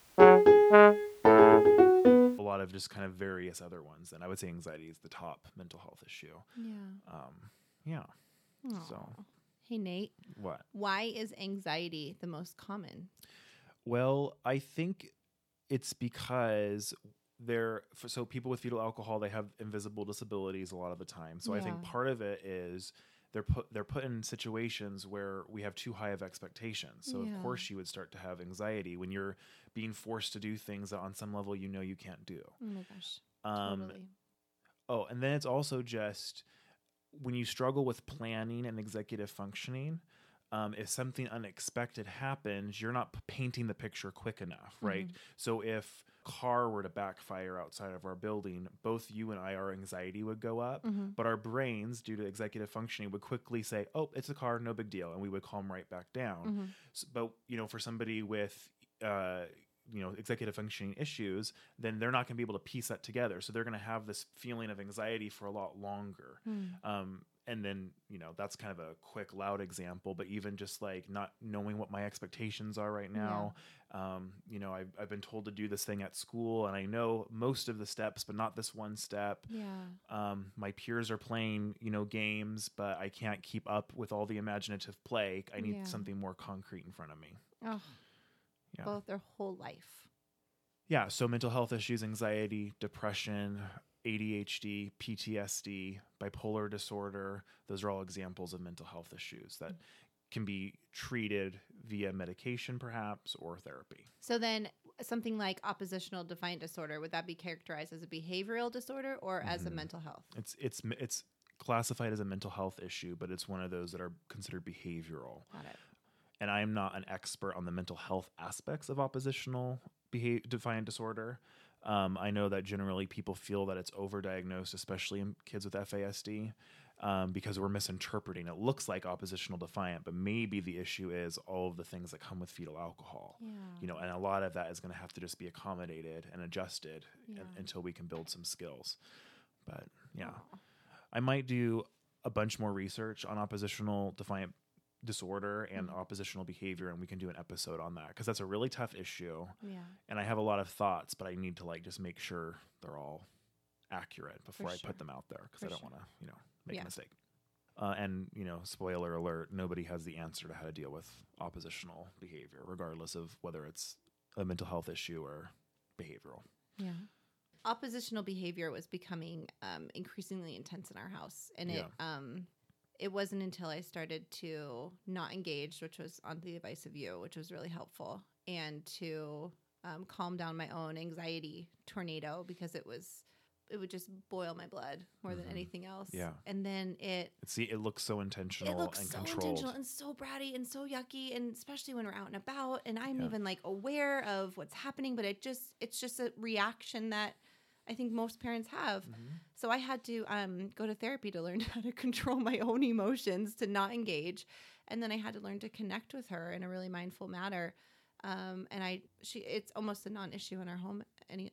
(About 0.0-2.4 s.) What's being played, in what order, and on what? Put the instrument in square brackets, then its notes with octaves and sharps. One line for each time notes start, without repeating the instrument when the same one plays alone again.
[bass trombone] F#3 [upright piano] G#4
[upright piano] G#4
[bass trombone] G#3
[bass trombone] A2 [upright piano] A4
[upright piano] G#4
G#4
G#4
F#4
B3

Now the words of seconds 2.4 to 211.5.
lot of just kind of various other ones. And I would say anxiety is the top mental health issue. Yeah. Um, yeah. So, Hey Nate, what? why is anxiety the most common? Well, I think it's because they're so people with fetal alcohol they have invisible disabilities a lot of the time. So I think part of it is they're put they're put in situations where we have too high of expectations. So Yeah. of course you would start to have anxiety when you're being forced to do things that on some level you know you can't do. Oh my gosh. Um, totally. Oh, and then it's also just when you struggle with planning and executive functioning, um, if something unexpected happens, you're not painting the picture quick enough, right? So if car were to backfire outside of our building, both you and I, our anxiety would go up, but our brains, due to executive functioning, would quickly say, "Oh, it's a car, no big deal," and we would calm right back down. S- but you know, for somebody with uh, you know executive functioning issues then they're not going to be able to piece that together. So they're going to have this feeling of anxiety for a lot longer. Um, and then you know that's kind of a quick loud example but even just like not knowing what my expectations are right now um, you know I've, I've been told to do this thing at school and i know most of the steps but not this one step Yeah. um, my peers are playing you know games but i can't keep up with all the imaginative play i need Yeah. something more concrete in front of me Oh, yeah both their whole life. yeah so mental health issues anxiety depression adhd ptsd bipolar disorder those are all examples of mental health issues that can be treated via medication perhaps or therapy So then something like oppositional defiant disorder, would that be characterized as a behavioral disorder or as Mm-hmm. a mental health? it's it's it's classified as a mental health issue but it's one of those that are considered behavioral Got it. and I'm not an expert on the mental health aspects of oppositional behavior defiant disorder. Um, I know that generally people feel that it's overdiagnosed, especially in kids with FASD, um, because we're misinterpreting. It looks like oppositional defiant, but maybe the issue is all of the things that come with fetal alcohol. Yeah. You know, and a lot of that is going to have to just be accommodated and adjusted Yeah. until we can build some skills. But yeah, I might do a bunch more research on oppositional defiant disorder and oppositional behavior and we can do an episode on that because that's a really tough issue Yeah. and i have a lot of thoughts but i need to like just make sure they're all accurate before i sure. put them out there because i don't sure. want to you know make Yeah. a mistake uh, and you know spoiler alert nobody has the answer to how to deal with oppositional behavior regardless of whether it's a mental health issue or behavioral Yeah. Oppositional behavior was becoming um, increasingly intense in our house, and it um, it wasn't until I started to not engage, which was on the advice of you, which was really helpful, and to um, calm down my own anxiety tornado because it was it would just boil my blood more than anything else. Yeah. And then it See, it looks so intentional it looks and so controlled. intentional and so bratty and so yucky and especially when we're out and about and i'm Yeah. even like aware of what's happening but it just it's just a reaction that i think most parents have Mm-hmm. so i had to um, go to therapy to learn how to control my own emotions to not engage and then i had to learn to connect with her in a really mindful manner um, and I, she, it's almost a non-issue in our home any